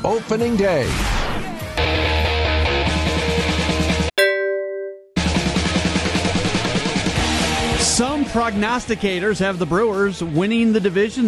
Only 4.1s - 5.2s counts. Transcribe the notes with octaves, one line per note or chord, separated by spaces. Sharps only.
G4 D5 G6 B6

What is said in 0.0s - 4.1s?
Opening Day.